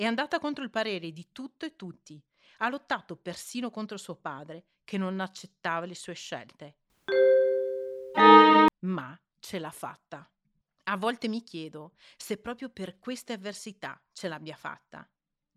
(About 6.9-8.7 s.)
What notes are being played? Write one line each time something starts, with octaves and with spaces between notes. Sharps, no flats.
G4 C5
G#3 D#4 A4 A#4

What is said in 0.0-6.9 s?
andata contro il parere di tutto e tutti. Ha lottato persino contro suo padre, che non accettava le sue scelte,